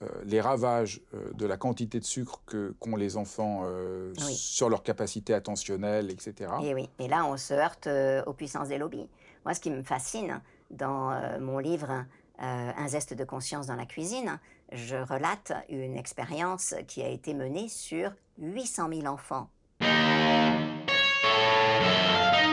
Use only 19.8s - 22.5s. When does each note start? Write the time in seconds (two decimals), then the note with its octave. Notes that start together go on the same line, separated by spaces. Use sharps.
19.81 D#2 D#4
20.89 C#5
21.24 A4 C#5
21.80 F#2 A4
22.15 F5
22.33 D#4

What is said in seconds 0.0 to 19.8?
les ravages de la quantité de sucre que qu'ont les enfants sur leur capacité attentionnelle, etc. Et oui, et là on se heurte aux puissances des lobbies. Moi, ce qui me fascine dans mon livre Un zeste de conscience dans la cuisine, je relate une expérience qui a été menée sur 800 000 enfants